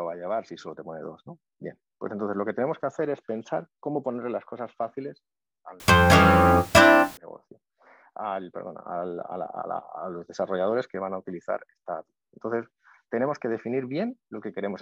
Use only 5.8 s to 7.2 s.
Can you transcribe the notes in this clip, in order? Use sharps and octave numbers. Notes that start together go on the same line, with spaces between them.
F2 C5
F2 E3 C#4
C4 D4 E4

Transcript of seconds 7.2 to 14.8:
negocio, al, perdón, a, los desarrolladores que van a utilizar esta. Entonces, tenemos que definir bien lo que queremos